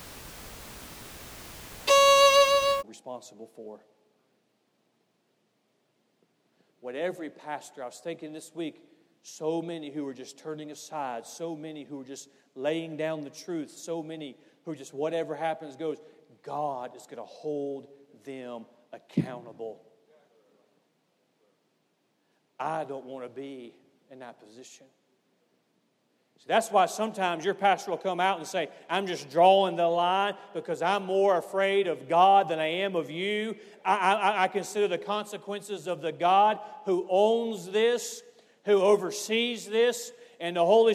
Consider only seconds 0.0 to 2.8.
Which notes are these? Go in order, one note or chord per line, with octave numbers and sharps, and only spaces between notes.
C#5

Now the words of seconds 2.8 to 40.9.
responsible for. What every pastor, I was thinking this week, so many who are just turning aside, so many who are just laying down the truth, so many who just whatever happens goes. God is going to hold them accountable. I don't want to be in that position. So that's why sometimes your pastor will come out and say, I'm just drawing the line because I'm more afraid of God than I am of you. I, I, I consider the consequences of the God who owns this, who oversees this, and the Holy